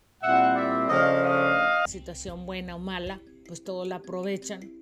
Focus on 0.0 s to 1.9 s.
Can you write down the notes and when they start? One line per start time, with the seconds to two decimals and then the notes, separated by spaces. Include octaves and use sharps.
0.22 A#2 G3 C4 E4 E5 F#5
0.56 D5 E5
0.90 C#3 F3 A3 D4 D#5 F5
1.24 D#5 F5